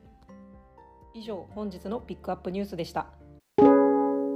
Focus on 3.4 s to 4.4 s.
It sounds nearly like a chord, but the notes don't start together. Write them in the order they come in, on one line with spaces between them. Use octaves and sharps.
G#4 C#4 B4